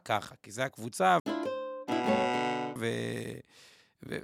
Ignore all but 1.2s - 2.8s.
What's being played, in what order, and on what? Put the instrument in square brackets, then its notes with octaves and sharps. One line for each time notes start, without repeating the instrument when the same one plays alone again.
[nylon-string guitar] D4 E4 F4
C5
[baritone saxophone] B2 [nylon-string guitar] D4 E4
[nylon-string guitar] G2 A3 C#5
D3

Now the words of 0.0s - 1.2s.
ככה, כי זה הקבוצה